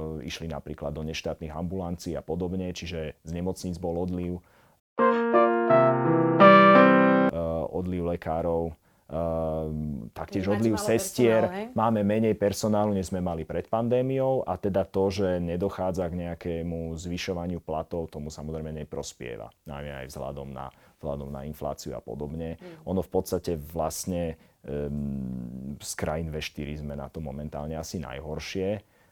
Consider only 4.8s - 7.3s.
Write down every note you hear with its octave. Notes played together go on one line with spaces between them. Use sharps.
A#3 C5
F4 D5
C3 E5
E3
G3 D5
C4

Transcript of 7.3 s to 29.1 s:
odliv lekárov taktiež odliv sestier. Máme menej personálu, než sme mali pred pandémiou a teda to, že nedochádza k nejakému zvyšovaniu platov, tomu samozrejme neprospieva. Najmä aj vzhľadom na, vzhľadom na infláciu a podobne. Mm. Ono v podstate vlastne um, z krajín V4 sme na to momentálne asi najhoršie